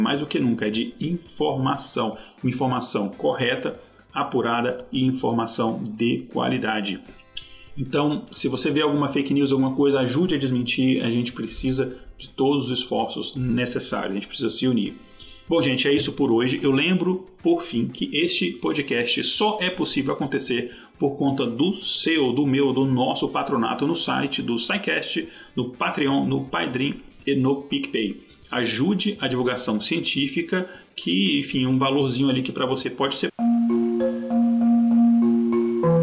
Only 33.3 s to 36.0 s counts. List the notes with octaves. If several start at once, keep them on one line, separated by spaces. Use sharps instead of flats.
A#3
F4
C5
A#3
A#3
A#3
F4
F4
E3